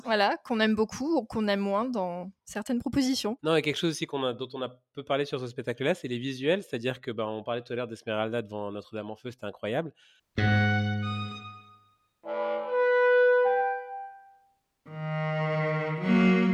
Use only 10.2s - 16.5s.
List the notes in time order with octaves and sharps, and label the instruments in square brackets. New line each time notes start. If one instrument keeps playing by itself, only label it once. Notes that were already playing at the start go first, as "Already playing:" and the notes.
[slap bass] G#2 [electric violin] F#5
[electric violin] D#6
[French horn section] A2 E3 D5
B4
[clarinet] G5
[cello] D#3
F#3 A#3